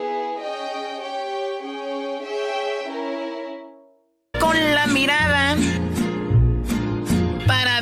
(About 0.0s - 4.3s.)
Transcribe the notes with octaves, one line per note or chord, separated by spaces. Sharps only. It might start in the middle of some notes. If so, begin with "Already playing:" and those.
Already playing: B3 E4 G#4
C#4 G#4 D#5 G5
G4 C#5 G5
C#4 G#4 C#5 G5
G#4 C#5 E5 G5
C#4 E4 A#4